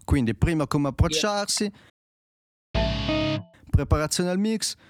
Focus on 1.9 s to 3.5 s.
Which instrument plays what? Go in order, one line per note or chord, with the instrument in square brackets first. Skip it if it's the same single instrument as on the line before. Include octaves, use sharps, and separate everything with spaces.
[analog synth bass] A#1 [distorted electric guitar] G#2 C#3 [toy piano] E5 A5
[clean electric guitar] D#4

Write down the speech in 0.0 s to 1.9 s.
Quindi, prima come approcciarsi, yeah.